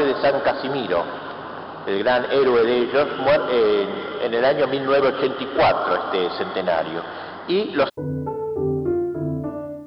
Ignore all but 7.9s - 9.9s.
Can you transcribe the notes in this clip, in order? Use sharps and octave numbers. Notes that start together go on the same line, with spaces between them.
F2 D3 B4
A4
F2 D3 G4
F4
F2 D3 E4
D4